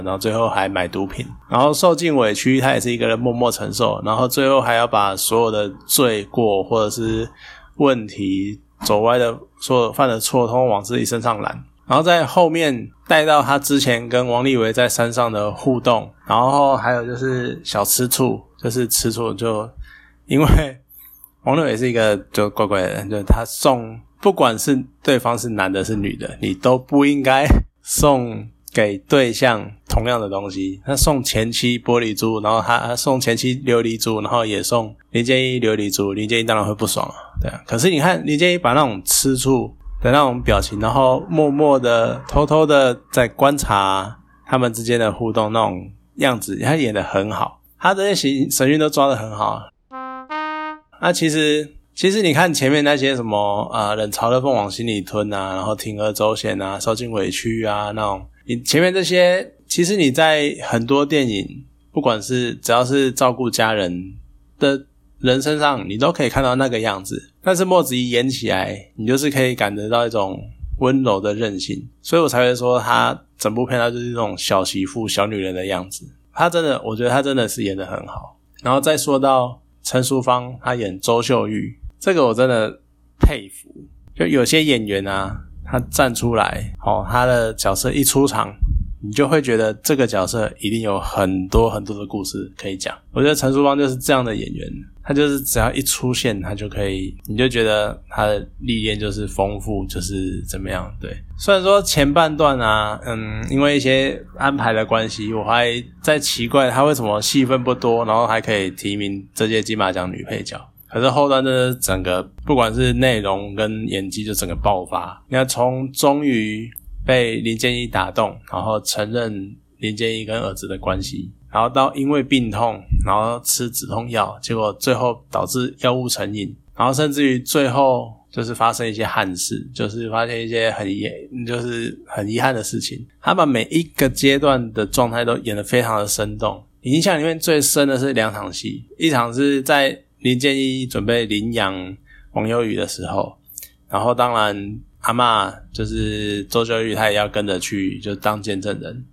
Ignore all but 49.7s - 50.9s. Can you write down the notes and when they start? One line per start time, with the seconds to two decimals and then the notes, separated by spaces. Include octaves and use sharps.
49.92 C4
50.30 D#4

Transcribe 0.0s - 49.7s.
然后最后还买毒品，然后受尽委屈，他也是一个人默默承受。然后最后还要把所有的罪过或者是问题走歪的所有犯的错，通往自己身上揽。然后在后面带到他之前跟王立维在山上的互动，然后还有就是小吃醋，就是吃醋就因为。王六也是一个就怪怪的人，就他送，不管是对方是男的是女的，你都不应该送给对象同样的东西。他送前妻玻璃珠，然后他送前妻琉璃珠，然后也送林建一琉璃珠，林建一当然会不爽啊，对啊。可是你看林建一把那种吃醋的那种表情，然后默默的、偷偷的在观察他们之间的互动那种样子，他演的很好，他这些神神韵都抓的很好。